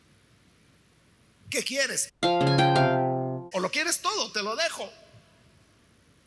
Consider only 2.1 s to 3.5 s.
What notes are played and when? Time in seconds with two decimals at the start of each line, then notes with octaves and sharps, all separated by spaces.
2.23 F3 F5
2.41 C#3
2.47 G#5
2.58 F3 G5
2.76 C3 F5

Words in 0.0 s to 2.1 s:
¿Qué quieres?